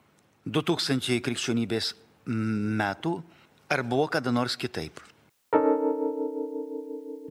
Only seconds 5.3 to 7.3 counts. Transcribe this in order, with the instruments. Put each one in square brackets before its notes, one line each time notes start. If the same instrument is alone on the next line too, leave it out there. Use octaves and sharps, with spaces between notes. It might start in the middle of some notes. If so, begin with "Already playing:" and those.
[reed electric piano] C#4 D#4 A4 A#4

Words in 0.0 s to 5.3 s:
2000 krikščionybės metų, ar buvo kada nors kitaip?